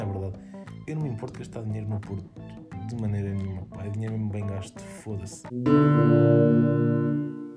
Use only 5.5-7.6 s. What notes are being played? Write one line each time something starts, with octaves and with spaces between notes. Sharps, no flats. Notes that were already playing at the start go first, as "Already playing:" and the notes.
Already playing: B2
D3
A#2
A#2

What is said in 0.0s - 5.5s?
é verdade. Eu não me importo gastar dinheiro no Porto de maneira nenhuma. Pá, é dinheiro mesmo bem gasto. Foda-se.